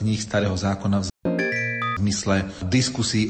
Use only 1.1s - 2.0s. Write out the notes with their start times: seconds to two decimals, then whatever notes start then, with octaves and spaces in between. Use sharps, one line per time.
1.25 F3 A#3 C#4 D4 C5 D#5
1.39 G4 G#6 A6 D7
1.52 A#2 B6 D7
1.82 D#6